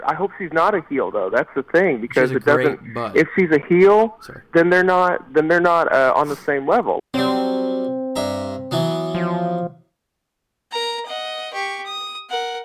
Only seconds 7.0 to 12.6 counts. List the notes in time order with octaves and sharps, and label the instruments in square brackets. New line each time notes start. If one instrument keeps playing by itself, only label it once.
[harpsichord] F#3 G3 [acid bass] C4
[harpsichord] G2 E5 A#5
E3 F#3 B3
[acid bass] F3
[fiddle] A#4 A#5
D#5 F#5
G4 C#6
D#6
A#4 F#5